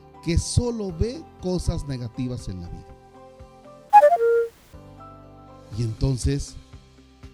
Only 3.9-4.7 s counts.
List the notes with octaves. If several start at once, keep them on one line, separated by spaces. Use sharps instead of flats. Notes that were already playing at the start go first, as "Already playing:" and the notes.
G#5
D5
F5
A#4